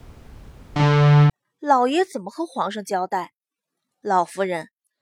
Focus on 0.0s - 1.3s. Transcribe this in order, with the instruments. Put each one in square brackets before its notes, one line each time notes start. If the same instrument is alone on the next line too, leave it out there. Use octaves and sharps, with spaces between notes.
[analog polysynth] D3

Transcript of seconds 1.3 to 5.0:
老爷怎么和皇上交代？老夫人，